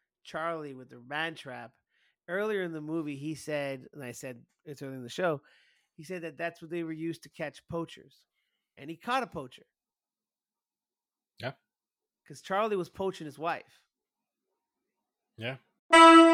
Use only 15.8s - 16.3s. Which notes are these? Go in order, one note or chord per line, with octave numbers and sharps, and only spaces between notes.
E4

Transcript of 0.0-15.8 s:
Charlie with the man trap earlier in the movie, he said, and I said it's early in the show, he said that that's what they were used to catch poachers, and he caught a poacher. Yeah. because Charlie was poaching his wife. yeah,